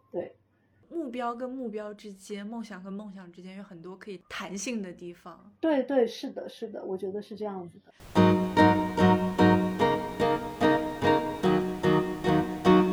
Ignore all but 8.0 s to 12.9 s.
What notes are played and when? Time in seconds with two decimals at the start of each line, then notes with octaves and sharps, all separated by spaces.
8.15 G#2 F#3 D#4 A#4
8.57 G#2 F#3 D#4 A#4
8.97 G#2 F#3 D#4 A#4
9.38 G#2 F#3 D#4 A#4
9.79 C#3 A#3 D#4 A#4
10.20 C#3 A#3 D#4 A#4
10.61 C#3 A#3 D#4 A#4
11.02 C#3 A#3 D#4 A#4
11.43 D#2 D#3 F#3 A#3 F#4
11.83 D#2 D#3 F#3 A#3 F#4
12.24 D#2 D#3 F#3 A#3 F#4
12.65 D#2 D#3 F#3 A#3 F#4